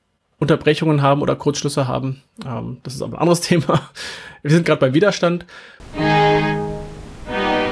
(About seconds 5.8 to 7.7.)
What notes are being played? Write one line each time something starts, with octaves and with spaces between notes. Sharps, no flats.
D#3 G#3 D#4 G#4
A#2 G3 B3 D#4 G4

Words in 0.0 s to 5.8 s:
Unterbrechungen haben oder Kurzschlüsse haben. Ähm, das ist aber ein anderes Thema. Wir sind gerade beim Widerstand.